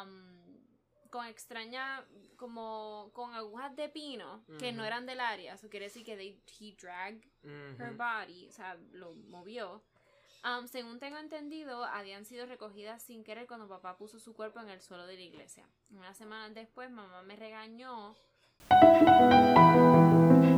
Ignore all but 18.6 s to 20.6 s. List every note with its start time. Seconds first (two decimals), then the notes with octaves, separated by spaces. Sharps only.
18.71 F#5
18.82 E4 E5
19.01 E4
19.07 F#5
19.19 B3
19.31 G5
19.37 B3
19.56 E3 B5
19.74 B3
19.94 E3
20.12 E3
20.30 C4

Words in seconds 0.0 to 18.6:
con extraña, como con agujas de pino que no eran del área. Eso quiere decir que they, he dragged her body, o sea, lo movió según tengo entendido, habían sido recogidas sin querer cuando papá puso su cuerpo en el suelo de la iglesia. Una semana después, mamá me regañó